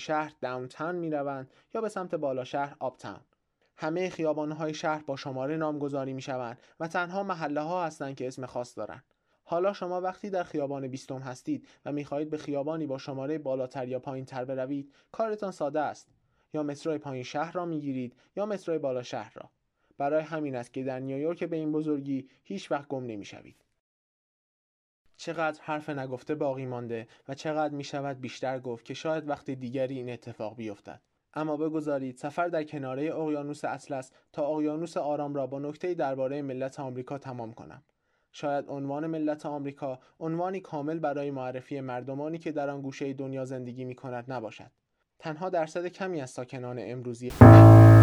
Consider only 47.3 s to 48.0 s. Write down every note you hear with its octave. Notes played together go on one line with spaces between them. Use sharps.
A1